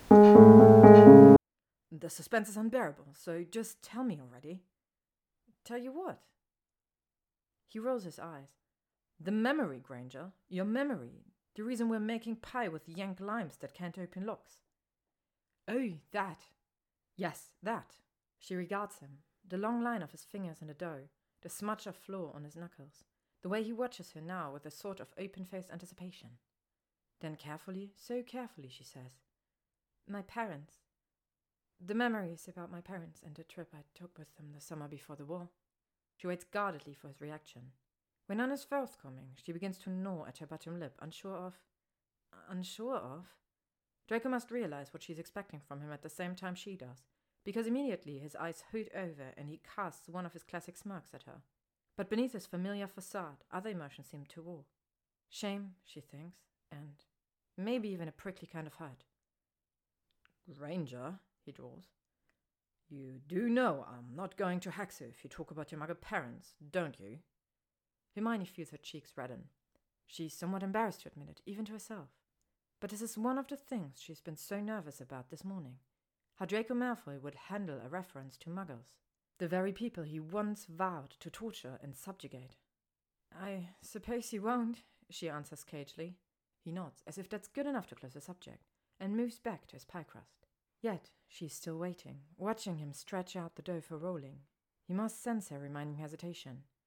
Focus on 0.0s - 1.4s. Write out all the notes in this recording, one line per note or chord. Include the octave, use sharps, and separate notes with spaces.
G#3
A2
A2
G#3
C#3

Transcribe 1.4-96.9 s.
The suspense is unbearable, so just tell me already. Tell you what? He rolls his eyes. The memory, Granger. Your memory. The reason we're making pie with yank limes that can't open locks. Oh, that. Yes, that. She regards him, the long line of his fingers in the dough, the smudge of flour on his knuckles, the way he watches her now with a sort of open faced anticipation. Then carefully, so carefully, she says, My parents. The memories about my parents and the trip I took with them the summer before the war. She waits guardedly for his reaction. When none is forthcoming, she begins to gnaw at her bottom lip, unsure of. Unsure of? Draco must realize what she's expecting from him at the same time she does, because immediately his eyes hoot over and he casts one of his classic smirks at her. But beneath his familiar facade, other emotions seem to war. Shame, she thinks, and maybe even a prickly kind of hurt. Granger, he drawls. You do know I'm not going to Haxo if you talk about your muggle parents, don't you? Hermione feels her cheeks redden. She's somewhat embarrassed to admit it, even to herself. But this is one of the things she's been so nervous about this morning. How Draco Malfoy would handle a reference to muggles. The very people he once vowed to torture and subjugate. I suppose he won't, she answers cagely. He nods, as if that's good enough to close the subject, and moves back to his pie crust. Yet she is still waiting, watching him stretch out the dough for rolling. He must sense her remaining hesitation.